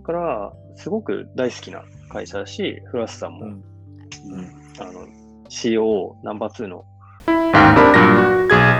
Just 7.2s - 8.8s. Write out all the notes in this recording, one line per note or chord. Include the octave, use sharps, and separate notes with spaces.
E4
A1 D#2 G#2 F5 G5
C3 D4 A#4 B5
G2 A#2 F#3 A#6
F#4
B1 G#4 G#6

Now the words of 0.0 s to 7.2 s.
だから、すごく大好きな会社だし、フラスさんも、うんあの、CO ナンバー2の